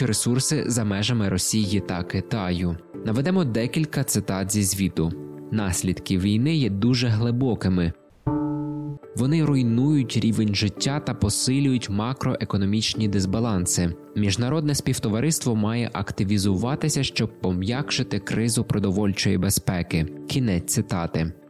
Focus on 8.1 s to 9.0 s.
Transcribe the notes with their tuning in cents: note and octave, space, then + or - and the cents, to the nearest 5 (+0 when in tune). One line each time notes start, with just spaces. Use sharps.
D3 -30 D4 +40